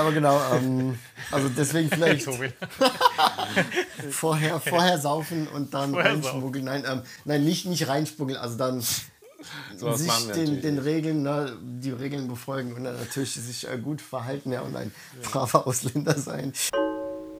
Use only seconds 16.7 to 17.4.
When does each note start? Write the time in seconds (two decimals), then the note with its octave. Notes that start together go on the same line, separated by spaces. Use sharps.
16.73 D#4 F#4 A4 C#5 C6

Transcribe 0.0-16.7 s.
Aber genau, ähm, also deswegen vielleicht Tobi. vorher, vorher saufen und dann Vorher reinschmuggeln. Nein, ähm, nein, nicht, nicht reinschmuggeln, also dann Sowas sich den, den. Regeln, ne, die Regeln befolgen und dann natürlich sich äh, gut verhalten ja, und ein braver Ausländer sein.